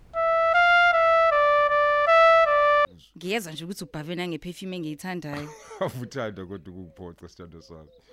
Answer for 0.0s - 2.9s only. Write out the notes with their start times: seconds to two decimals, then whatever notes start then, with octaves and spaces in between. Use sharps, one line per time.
0.16 E5
0.54 F5
0.93 E5
1.32 D5
1.70 D5
2.08 E5
2.47 D5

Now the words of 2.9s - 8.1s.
Ngiyezwa nje ukuthi ubhavena ngeperfume engiyithandayo. avuthanda kodwa ukuphoxa sithando sami